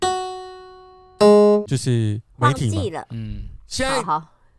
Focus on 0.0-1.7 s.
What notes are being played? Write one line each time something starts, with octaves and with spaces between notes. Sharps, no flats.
F#4
G#3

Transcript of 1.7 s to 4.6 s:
就是媒体嘛。嗯，现在好好，